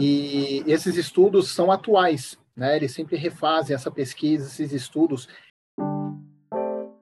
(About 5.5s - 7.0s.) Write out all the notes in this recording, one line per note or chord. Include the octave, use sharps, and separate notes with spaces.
D3 G3 D4
A3 C4 G4 D5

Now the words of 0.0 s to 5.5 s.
e esses estudos são atuais, né, eles sempre refazem essa pesquisa, esses estudos,